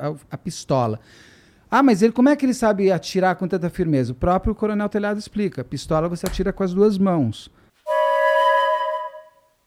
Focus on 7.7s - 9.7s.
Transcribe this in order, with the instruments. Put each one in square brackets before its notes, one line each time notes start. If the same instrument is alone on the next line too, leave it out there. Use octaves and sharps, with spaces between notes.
[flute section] C#5 D#5 B5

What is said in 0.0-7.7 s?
A, a pistola. Ah, mas ele, como é que ele sabe atirar com tanta firmeza? O próprio Coronel Telhado explica. Pistola você atira com as duas mãos.